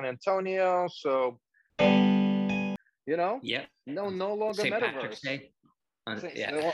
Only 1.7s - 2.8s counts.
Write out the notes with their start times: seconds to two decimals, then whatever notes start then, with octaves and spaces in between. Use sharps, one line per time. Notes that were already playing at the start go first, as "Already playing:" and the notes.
1.79 D3 G3 B3 G#5
2.50 G#5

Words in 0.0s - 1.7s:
Antonio. So,